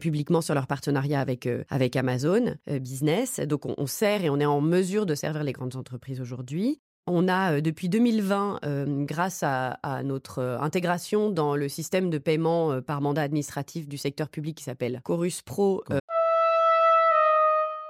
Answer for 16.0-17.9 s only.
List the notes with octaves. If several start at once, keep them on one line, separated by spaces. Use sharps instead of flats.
E5
D#5